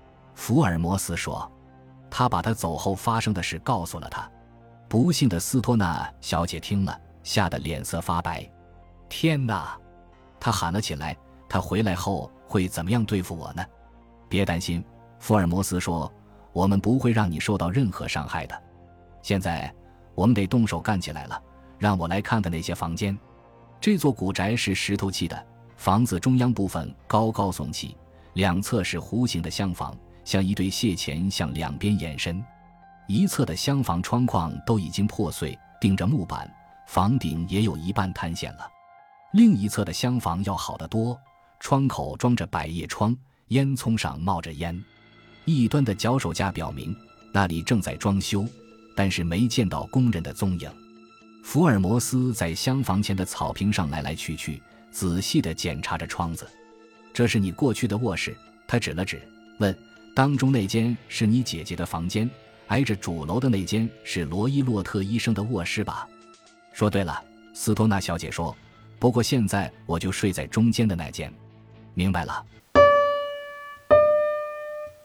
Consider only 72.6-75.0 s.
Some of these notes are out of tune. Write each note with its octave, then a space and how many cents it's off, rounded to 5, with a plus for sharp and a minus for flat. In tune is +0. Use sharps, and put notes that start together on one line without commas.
D5 -35
D5 +35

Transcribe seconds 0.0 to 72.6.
福尔摩斯说。他把他走后发生的事告诉了他。不幸的斯托纳小姐听了，吓得脸色发白。天哪！他喊了起来。他回来后会怎么样对付我呢？别担心，福尔摩斯说：“我们不会让你受到任何伤害的。”现在我们得动手干起来了。让我来看看那些房间。这座古宅是石头砌的，房子中央部分高高耸起，两侧是弧形的厢房，像一对蟹钳向两边延伸。一侧的厢房窗框都已经破碎，钉着木板，房顶也有一半坍陷了。另一侧的厢房要好得多。窗口装着百叶窗，烟囱上冒着烟。一端的脚手架表明那里正在装修，但是没见到工人的踪影。福尔摩斯在厢房前的草坪上来来去去，仔细地检查着窗子。这是你过去的卧室，他指了指，问：“当中那间是你姐姐的房间，挨着主楼的那间是罗伊洛特医生的卧室吧？”说对了，斯托纳小姐说。不过现在我就睡在中间的那间。明白了，